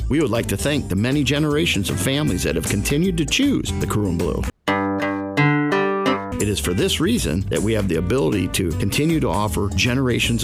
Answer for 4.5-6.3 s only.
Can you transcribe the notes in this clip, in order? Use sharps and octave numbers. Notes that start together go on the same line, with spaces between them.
G2
G2
D3
G3
G2 C4